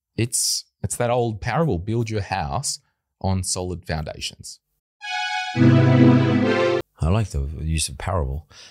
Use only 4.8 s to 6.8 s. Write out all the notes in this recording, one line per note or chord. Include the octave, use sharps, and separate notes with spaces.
F#5 G#5
G#2 C3 B3 E4
F4 G4 A4 C5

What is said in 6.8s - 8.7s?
I like the use of parable.